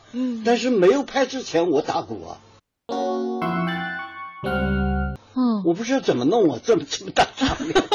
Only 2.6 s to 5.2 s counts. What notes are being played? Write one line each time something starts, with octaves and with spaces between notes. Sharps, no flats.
A#3 C#4 F#4
F2 E4 F#5 C6 C#6 E6
G5 F#6 A6
C#6
C#2 G3 C4 F#5 F6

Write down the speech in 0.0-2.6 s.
嗯但是没有拍之前，我打鼓啊，